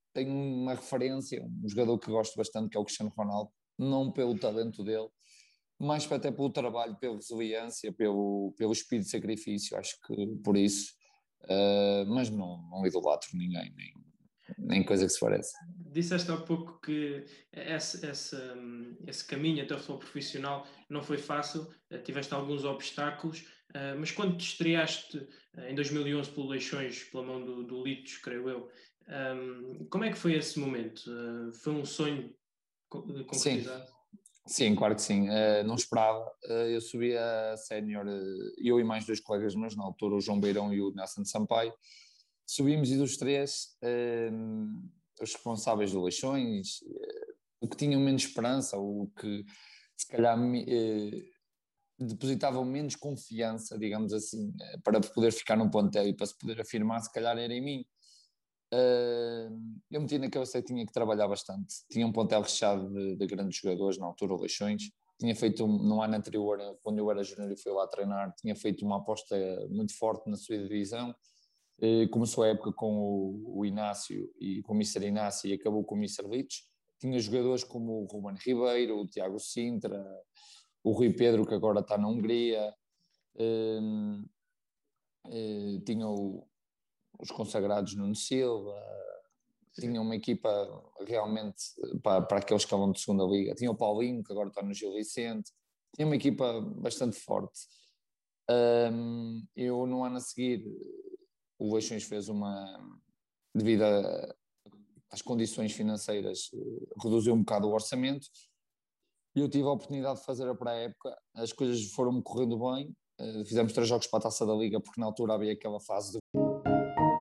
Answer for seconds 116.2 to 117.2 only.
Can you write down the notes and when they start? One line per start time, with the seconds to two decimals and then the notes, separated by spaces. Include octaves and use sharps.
116.34 C#3 G#3 D#4
116.66 C#3 G#3 D#4 F5
116.97 D#3 A#3 D#4 A#5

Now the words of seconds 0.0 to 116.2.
ter uma referência, um jogador que gosto bastante, que é o Cristiano Ronaldo, não pelo talento dele, mas até pelo trabalho, pela resiliência, pelo, pelo espírito de sacrifício, acho que por isso, uh, mas não, não idolatro ninguém, nem, nem coisa que se pareça. Disseste há pouco que esse, esse, esse caminho até o futebol profissional não foi fácil, eh, tiveste alguns obstáculos, eh, mas quando te estreaste em 2011 pelo Leixões, pela mão do, do Litos, creio eu, como é que foi esse momento? Foi um sonho concretizado? Sim. Sim, claro que sim. Uh, não esperava. Uh, eu subi a sénior, uh, eu e mais dois colegas meus, na altura, o João Beirão e o Nelson Sampaio. Subimos e dos três, os responsáveis do Leixões, o que tinham menos esperança, o que se calhar depositavam menos confiança, digamos assim, para poder ficar no plantel e para se poder afirmar, se calhar era em mim. Eu meti na cabeça que tinha que trabalhar bastante. Tinha um plantel recheado de, de, grandes jogadores na altura, o Leixões. Tinha feito, no ano anterior, quando eu era júnior e fui lá treinar, tinha feito uma aposta muito forte na sua divisão. Uh, começou a época com o, o, Inácio e com o Mr. Inácio e acabou com o Mr. Litos. Tinha jogadores como o Ruben Ribeiro, o Tiago Sintra, o Rui Pedro, que agora está na Hungria. Uh, tinha o, os consagrados Nuno Silva, tinha uma equipa realmente para, para aqueles que estavam de segunda liga, tinha o Paulinho, que agora está no Gil Vicente, tinha uma equipa bastante forte. Um, eu no ano a seguir, o Leixões fez uma, devido às condições financeiras, reduziu um bocado o orçamento, e eu tive a oportunidade de fazer a pré-época, as coisas foram-me correndo bem, fizemos três jogos para a Taça da Liga, porque na altura havia aquela fase de